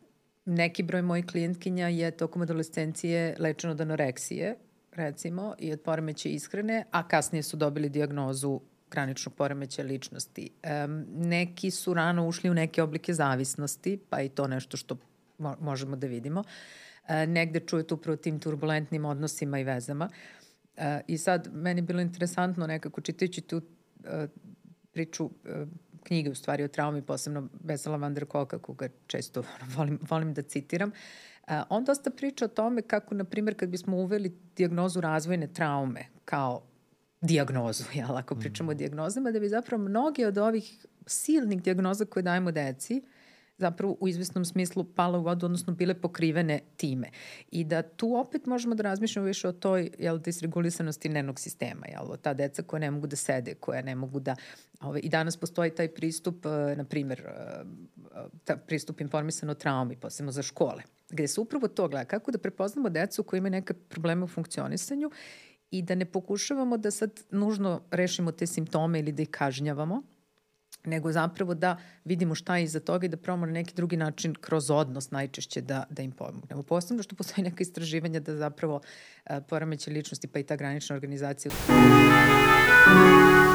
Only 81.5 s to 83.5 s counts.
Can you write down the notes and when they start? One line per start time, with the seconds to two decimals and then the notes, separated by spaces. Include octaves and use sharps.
81.69 B2 D3 G#4
81.89 G#4
82.09 A4
82.28 G#4
82.46 A4
82.66 B4
82.86 D3 F#3 D5
82.96 C#5
83.05 G#4
83.16 F#4
83.24 G#4
83.32 F#4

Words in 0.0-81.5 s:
neki broj mojih klijentkinja je tokom adolescencije lečeno od anoreksije, recimo, i od poremeća ishrane, a kasnije su dobili diagnozu graničnog poremeća ličnosti. Um, neki su rano ušli u neke oblike zavisnosti, pa i to nešto što mo možemo da vidimo. E, negde čujete upravo tim turbulentnim odnosima i vezama. E, I sad, meni je bilo interesantno nekako čitajući tu e, priču e, knjige u stvari o traumi, posebno Vesela van der Kolka, koga često volim, volim da citiram, Uh, on dosta priča o tome kako, na primjer, kad bismo uveli diagnozu razvojne traume kao diagnozu, jel, ako pričamo mm. o diagnozama, da bi zapravo mnoge od ovih silnih diagnoza koje dajemo deci zapravo u izvesnom smislu pala u vodu, odnosno bile pokrivene time. I da tu opet možemo da razmišljamo više o toj jel, disregulisanosti nervnog sistema, jel, ta deca koja ne mogu da sede, koja ne mogu da... Ove, I danas postoji taj pristup, e, na primer, e, ta pristup informisano traumi, posebno za škole, gde se upravo to gleda kako da prepoznamo decu koji imaju neke probleme u funkcionisanju i da ne pokušavamo da sad nužno rešimo te simptome ili da ih kažnjavamo, nego zapravo da vidimo šta je iza toga i da probamo na neki drugi način kroz odnos najčešće da, da im pomognemo. Posebno što postoji neka istraživanja da zapravo uh, poremeće ličnosti pa i ta granična organizacija